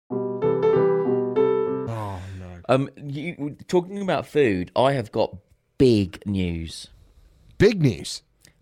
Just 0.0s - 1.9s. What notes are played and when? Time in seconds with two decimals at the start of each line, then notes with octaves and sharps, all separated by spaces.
0.10 B2 G3
0.41 C3 E3 G3 A4
0.63 A4
0.73 C3 E3 G3 G4
1.05 B2 G3
1.35 C3 G3 A4
1.66 C3 G3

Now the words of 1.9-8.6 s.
Oh no. Um, you, talking about food, I have got big news. Big news,